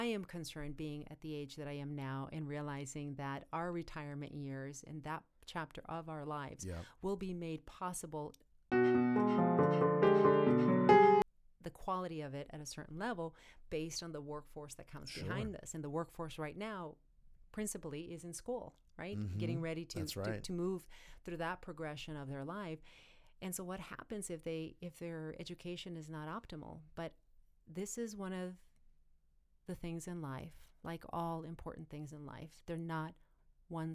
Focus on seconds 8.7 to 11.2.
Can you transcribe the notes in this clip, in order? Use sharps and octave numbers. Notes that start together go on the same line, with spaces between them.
B2 F#4
B2
G#3
F3
D3
D3
G#3 G4
D3
B2
F#3
G3 G#4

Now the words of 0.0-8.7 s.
am concerned being at the age that I am now and realizing that our retirement years and that chapter of our lives Yeah. will be made possible